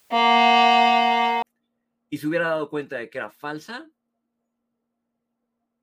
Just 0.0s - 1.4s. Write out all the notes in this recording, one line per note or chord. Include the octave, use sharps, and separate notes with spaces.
A#3 F#5